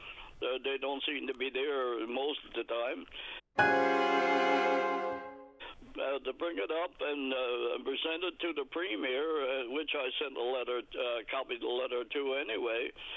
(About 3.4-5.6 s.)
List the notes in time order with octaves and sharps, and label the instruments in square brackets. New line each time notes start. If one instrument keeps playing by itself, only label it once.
[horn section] G3 F4 F#5 [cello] C#4 G#4 [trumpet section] C5 [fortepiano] G#5 F#6